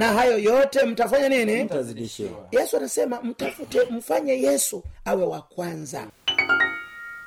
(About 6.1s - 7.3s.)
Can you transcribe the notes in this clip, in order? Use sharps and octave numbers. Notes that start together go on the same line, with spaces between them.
F#7
C#7
F6
A#6